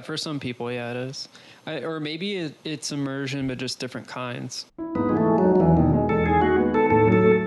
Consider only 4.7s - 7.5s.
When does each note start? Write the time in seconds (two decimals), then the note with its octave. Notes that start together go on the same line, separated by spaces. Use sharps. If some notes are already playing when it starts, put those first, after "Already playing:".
4.78 E4
4.95 G#2 B3
5.09 E3 G#3
5.17 A3
5.28 G#3
5.38 F#3
5.44 D#4
5.56 F#3
5.60 E2 E3
5.77 B2 D#3
5.93 G#3
6.09 E2 A4
6.26 D#3 G#4
6.42 G#3 F#4
6.58 B3
6.74 D#3 A4
6.90 A2 A4
7.07 F#3
7.12 A4
7.23 A3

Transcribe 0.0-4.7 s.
For some people, yeah, it is. I, or maybe it, it's immersion, but just different kinds.